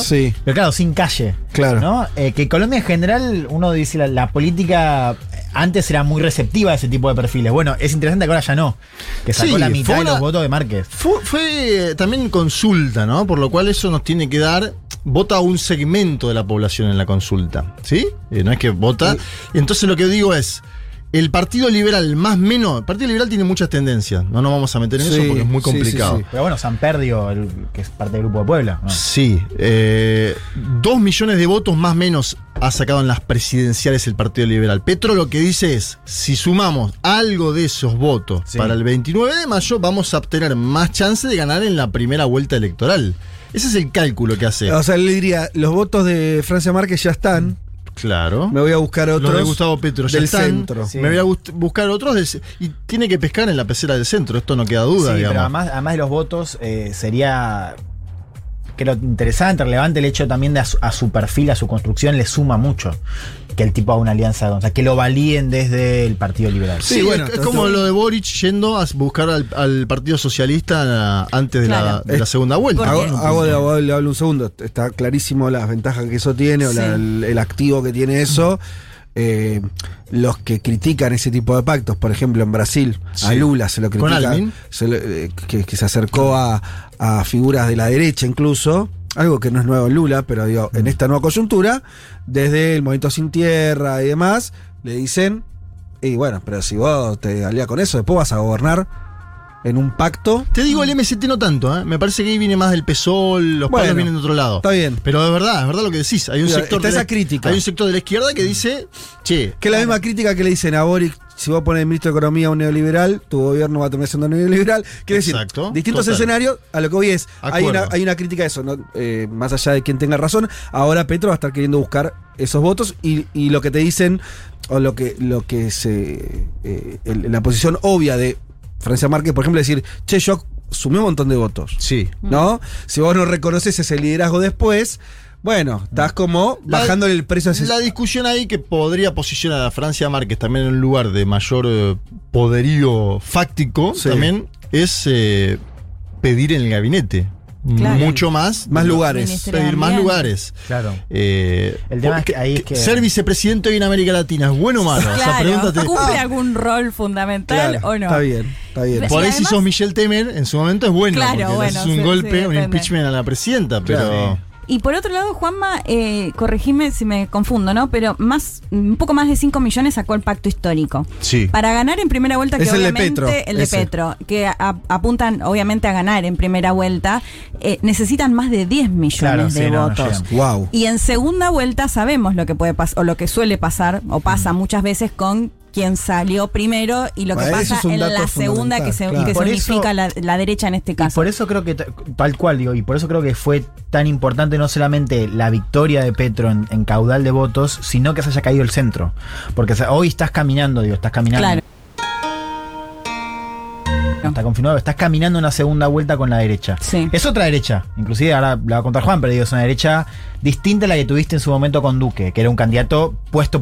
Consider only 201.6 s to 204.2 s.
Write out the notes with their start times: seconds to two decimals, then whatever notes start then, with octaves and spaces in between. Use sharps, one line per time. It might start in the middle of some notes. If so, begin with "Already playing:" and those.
201.98 A#4 G#5
202.23 D#4
203.05 A#3
203.86 D#2 C5 A#5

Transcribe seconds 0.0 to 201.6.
Sí. pero claro, sin calle. Claro. ¿no? Eh, que Colombia en general, uno dice, la, la política antes era muy receptiva a ese tipo de perfiles. Bueno, es interesante que ahora ya no, que sacó Sí, la mitad de los votos de Márquez. Fue, fue, también consulta, ¿no? Por lo cual eso nos tiene que dar. Vota un segmento de la población en la consulta, ¿sí? Eh, no es que vota. Entonces lo que digo es. El Partido Liberal, más menos. El Partido Liberal tiene muchas tendencias. No nos vamos a meter en Sí, eso porque es muy sí, sí, complicado. sí. Pero bueno, San Perdio, el- que es parte del Grupo de Puebla. ¿no? Sí, eh, dos millones de votos más menos ha sacado en las presidenciales el Partido Liberal. Petro lo que dice es, si sumamos algo de esos votos para el 29 de mayo, vamos a obtener más chance de ganar en la primera vuelta electoral. Ese es el cálculo que hace. O sea, él le diría, los votos de Francia Márquez ya están. Claro. Me voy a buscar otros. Los de Gustavo Petro ya del están. centro. Sí. Me voy a buscar otros y tiene que pescar en la pecera del centro, esto no queda duda, Sí, digamos. pero además, además de los votos, eh, sería que lo interesante, relevante el hecho también de a su, a su perfil, a su construcción, le suma mucho que el tipo haga una alianza, o sea, que lo valíen desde el Partido Liberal. Sí, Sí, bueno, es, como lo de Boric yendo a buscar al, al Partido Socialista antes de, Claro. la, de la segunda vuelta. Hago, hago de abogado, le hablo un segundo. Está clarísimo las ventajas que eso tiene o la- el, el activo que tiene eso. Eh, los que critican ese tipo de pactos, por ejemplo, en Brasil, a Sí. Lula se lo critica, se lo- eh, que, que se acercó a, a figuras de la derecha incluso, algo que no es nuevo en Lula, pero digo, en esta nueva coyuntura, desde el Movimiento Sin Tierra y demás, le dicen, y bueno, pero si vos te alías con eso, después vas a gobernar en un pacto. Te digo, el MST no tanto, ¿eh? me parece que ahí viene más del PSOL, los Bueno, palos vienen de otro lado. Está bien. Pero es verdad, es verdad lo que decís. Hay un Mira, sector está de la, esa crítica. Hay un sector de la izquierda que dice, che, Que es la misma crítica que le dicen a Boric, si vos pones ministro de Economía a un neoliberal, tu gobierno va a terminar siendo neoliberal. Quiere decir, distintos total. escenarios, a lo que hoy es, hay una, hay una crítica a eso, ¿no? Eh, más allá de quien tenga razón, ahora Petro va a estar queriendo buscar esos votos y, y lo que te dicen, o lo que, lo que se. eh, el- la posición obvia de Francia Márquez, por ejemplo, decir, che, yo sumé un montón de votos. sí. ¿No? Si vos no reconoces ese liderazgo después, bueno, estás como bajándole el precio a ese. La discusión ahí que podría posicionar a Francia Márquez también en un lugar de mayor eh, poderío fáctico Sí. también es eh, pedir en el gabinete. Claro. Mucho más. Más lugares. Pedir más lugares. Claro. Eh, El tema es que ahí es que- Ser vicepresidente hoy en América Latina, ¿es bueno o malo? Claro, pregunta te- ¿cumple algún rol fundamental Claro, o no? Está bien, está bien. Por ahí si sos Michelle Temer, en su momento es bueno, Claro, porque bueno, haces un sí, golpe, sí, un impeachment a la presidenta, pero... Y por otro lado, Juanma, eh, corregime si me confundo, ¿no? Pero más, un poco más de 5 millones sacó el pacto histórico. Sí. Para ganar en primera vuelta, que Es el de obviamente, Petro, el de ese. Petro, que a- apuntan obviamente a ganar en primera vuelta, eh, necesitan más de 10 millones Claro, de sí, no, no votos. Wow. y en segunda vuelta sabemos lo que puede pasar, o lo que suele pasar, o pasa muchas veces con quien salió primero y lo que Bueno, pasa en la segunda que se, fundamental, que se claro. Unifica eso- la, la derecha en este Y caso. por eso creo que, tal cual digo, y por eso creo que fue tan importante no solamente la victoria de Petro en, en caudal de votos, sino que se haya caído el centro. Porque o sea, hoy estás caminando, digo, estás caminando, Claro.